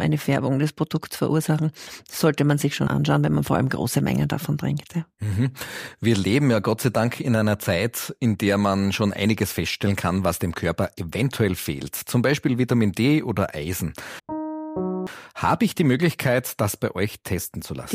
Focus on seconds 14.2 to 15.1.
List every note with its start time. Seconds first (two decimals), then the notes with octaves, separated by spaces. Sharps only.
14.29 D#4
14.76 F#3